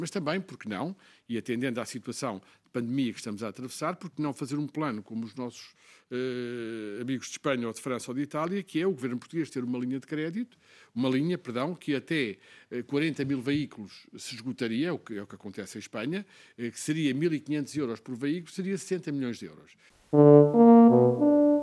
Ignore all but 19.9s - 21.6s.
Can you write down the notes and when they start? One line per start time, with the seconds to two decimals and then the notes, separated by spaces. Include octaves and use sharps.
20.13 D3
20.54 A#3
20.90 B2
21.20 D4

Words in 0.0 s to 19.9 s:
Mas também, porque não, e atendendo à situação pandemia que estamos a atravessar, porque não fazer um plano como os nossos uh, amigos de Espanha ou de França ou de Itália, que é o governo português ter uma linha de crédito, uma linha, perdão, que até uh, eh, 40 mil veículos se esgotaria, o que é o que acontece em Espanha, uh, que seria 1.500 euros por veículo, seria 60 milhões de euros.